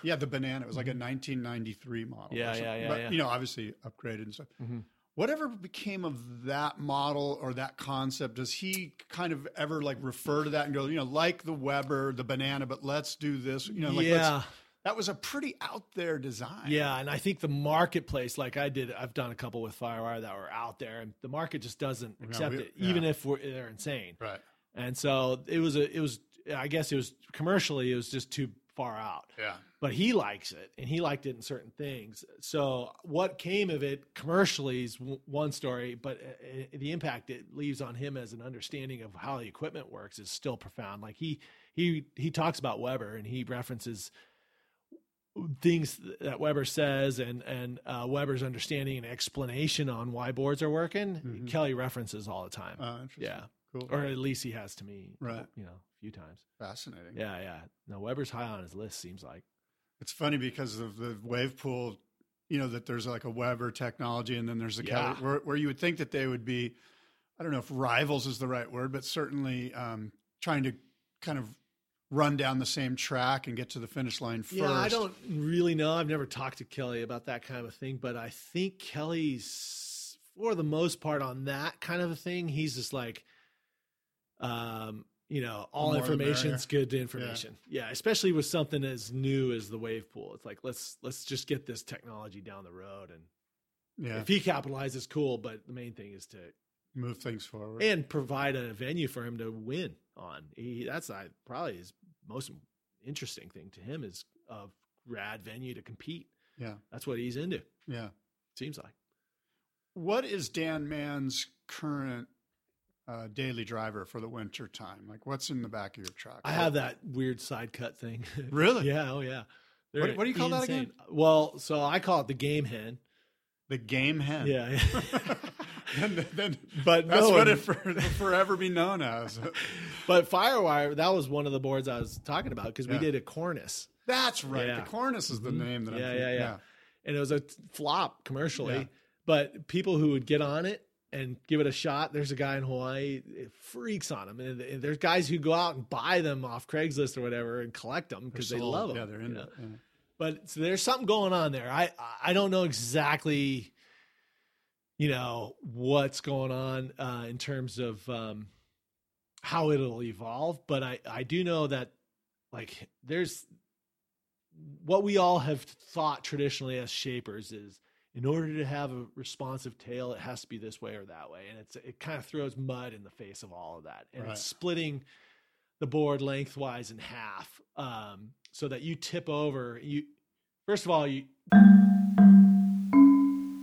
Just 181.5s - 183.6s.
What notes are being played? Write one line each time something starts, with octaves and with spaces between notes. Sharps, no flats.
G3 A3
G3
C#4